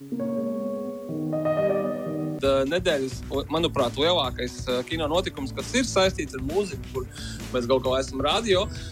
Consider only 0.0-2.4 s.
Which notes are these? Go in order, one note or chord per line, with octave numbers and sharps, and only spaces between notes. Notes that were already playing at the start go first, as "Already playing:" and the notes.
Already playing: C#3
A#3
C#5
G#3
B3
B3
D#3
B3 D#5
D#5
G3 D#5
D5
B3
D#3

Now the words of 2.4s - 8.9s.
uh, nedēļas, manuprāt, lielākais uh, kino notikums, kas ir saistīts ar mūziku, kur mēs galu galā esam radio,